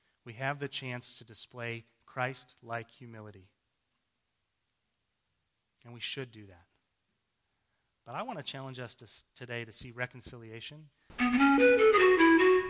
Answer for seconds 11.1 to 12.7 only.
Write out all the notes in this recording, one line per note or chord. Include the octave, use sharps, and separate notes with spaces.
B3
B3
C#4
B4
A4
G#4
F#4
E4
F#4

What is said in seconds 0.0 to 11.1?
we have the chance to display Christ like humility. And we should do that. But I want to challenge us to, today to see reconciliation